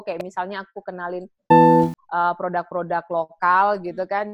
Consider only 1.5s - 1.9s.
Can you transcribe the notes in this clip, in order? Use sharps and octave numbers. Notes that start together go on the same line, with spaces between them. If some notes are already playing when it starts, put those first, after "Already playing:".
Already playing: E3 B3 A5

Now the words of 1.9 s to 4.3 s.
uh, produk-produk lokal gitu kan.